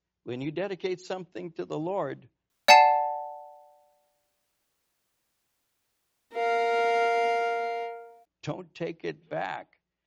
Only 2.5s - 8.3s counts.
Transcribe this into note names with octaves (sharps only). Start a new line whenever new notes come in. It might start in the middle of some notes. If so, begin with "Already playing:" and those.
D5 F#5 G#5 A5 C7 E7
A#4 F5